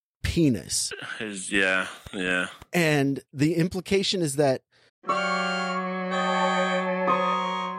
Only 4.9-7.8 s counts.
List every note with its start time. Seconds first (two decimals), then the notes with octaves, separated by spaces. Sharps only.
5.09 F#3 G4 D5 F5 C#6 F6
6.11 C#5 D#5 G5 A5 C#6
7.07 A#4 C5 C#6 D#6